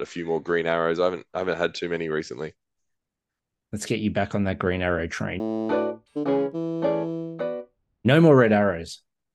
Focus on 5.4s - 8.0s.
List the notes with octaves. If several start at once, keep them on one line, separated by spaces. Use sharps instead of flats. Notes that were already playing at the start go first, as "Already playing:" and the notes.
Already playing: A2
D4 F#4 B4 D5
D3
C#3 E3 G#3 C#4 G#4
E3
A3 C#4 G#4 D5
B3 F#4 B4 D5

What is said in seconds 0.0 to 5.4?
A few more green arrows. I haven't I haven't had too many recently. Let's get you back on that green arrow train.